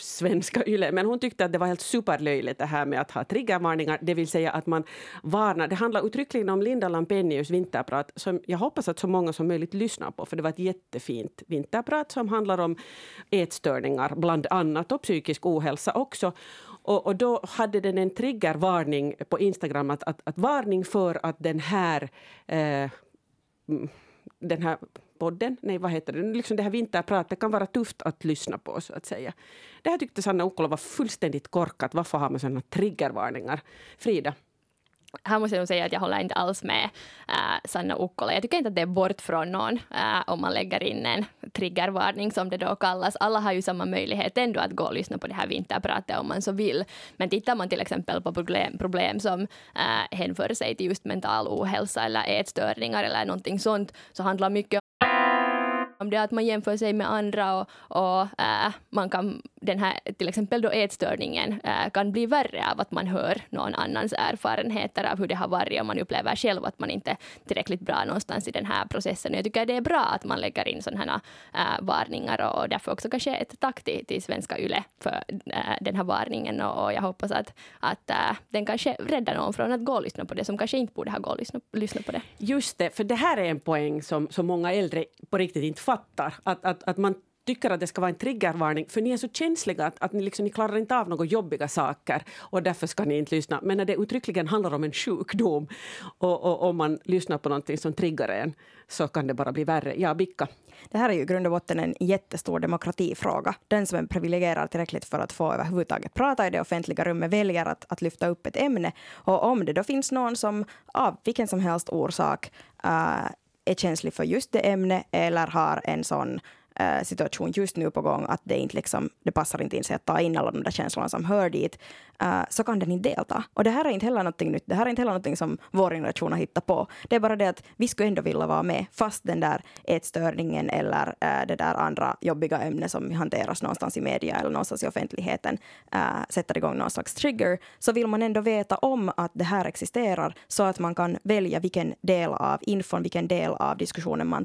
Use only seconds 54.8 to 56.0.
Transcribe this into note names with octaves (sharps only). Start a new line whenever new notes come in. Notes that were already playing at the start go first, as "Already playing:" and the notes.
B3 C4 E4 F4